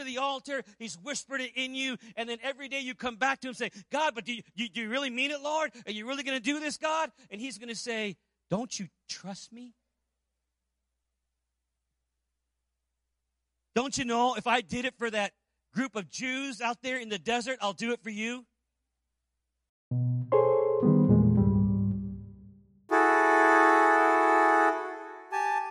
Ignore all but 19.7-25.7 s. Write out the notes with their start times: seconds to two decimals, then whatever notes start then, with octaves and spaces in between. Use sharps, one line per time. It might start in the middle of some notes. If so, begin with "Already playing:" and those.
19.91 B2
20.32 G#4 A4 C5 C#5 C6
20.83 D#3 G3 B3
21.08 E2 A#2 G#3
21.38 C#2 G#2 G3
22.91 E4 F#4 G#4 A4
25.32 G4 G#5 A5